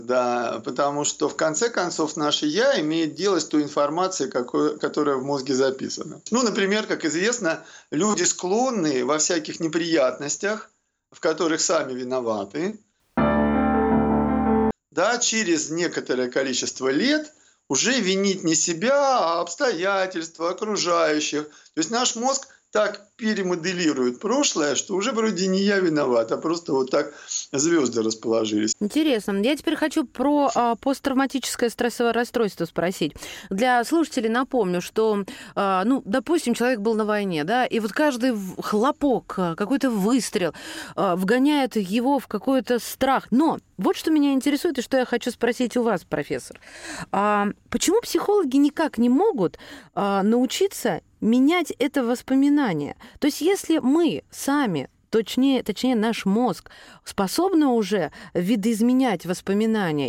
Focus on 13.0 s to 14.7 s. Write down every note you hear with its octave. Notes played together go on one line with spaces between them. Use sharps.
D2 D5
D3
C4
A3
D2
D3
C4
A3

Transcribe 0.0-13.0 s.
да, потому что в конце концов наше «я» имеет дело с той информацией, которая в мозге записана. Ну, например, как известно, люди склонны во всяких неприятностях, в которых сами виноваты,